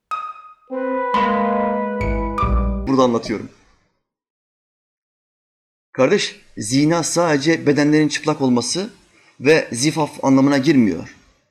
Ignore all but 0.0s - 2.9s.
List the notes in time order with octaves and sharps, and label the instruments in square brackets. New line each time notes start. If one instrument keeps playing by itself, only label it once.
[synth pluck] D#6
[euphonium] C4 [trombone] B4
[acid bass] G#3 [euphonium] A#3 [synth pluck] B5
[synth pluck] G#1 C#7 [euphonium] E3
[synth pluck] A#1 D6 [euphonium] G3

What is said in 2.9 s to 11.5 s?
burada anlatıyorum. Kardeş, zina sadece bedenlerin çıplak olması ve zifaf anlamına girmiyor.